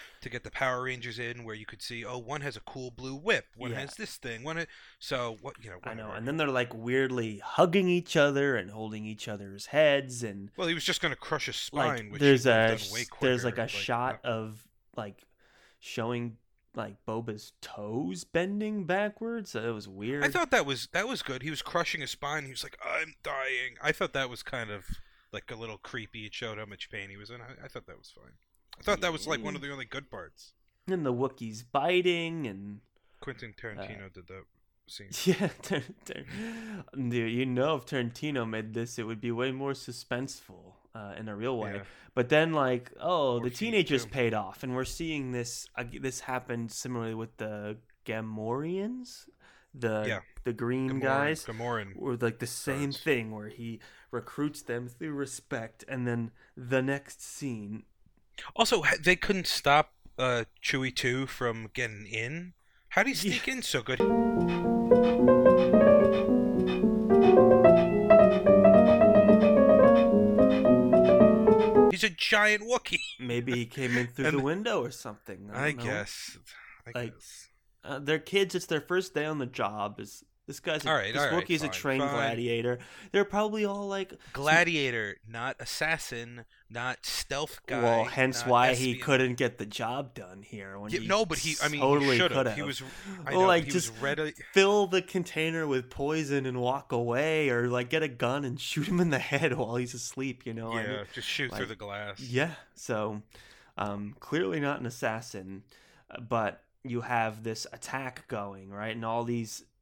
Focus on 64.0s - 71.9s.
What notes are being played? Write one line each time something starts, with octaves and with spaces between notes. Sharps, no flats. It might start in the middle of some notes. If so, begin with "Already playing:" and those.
Already playing: G3 A3 A#4
A#3
F3
A#3
A#3 B4
B2
C5
F#3 C5
A3 D#5
C#5
D5
G3 C#5
B3
F#3
A3
A#3 G4
F#4
A#2 C5
C5
F3 E5
G#3
E5
F#3 D#5
G2 D5
E5
A#3 D#5
D#5
G#2 E5
D#5
A3 D#5
D5
C4 C#5
D#5
C5
A#3 C#5
G#2
C4 D#5
B2 D#5
F#3 E5
D5
A3 D#5
G#3 A4
B3 G#4